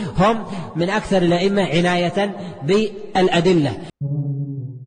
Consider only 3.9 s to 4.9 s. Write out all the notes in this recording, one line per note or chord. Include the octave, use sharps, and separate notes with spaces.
C#3
D3
C#3
C#3
B2